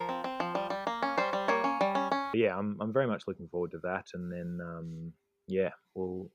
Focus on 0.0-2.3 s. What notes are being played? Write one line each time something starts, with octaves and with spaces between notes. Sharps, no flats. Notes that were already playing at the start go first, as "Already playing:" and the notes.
Already playing: F3 A#4
C4
C4
F3
G3
G3
A#3
C#4
G3 C5
G3
A#3 C#5
C#4
G3
C#4
C#4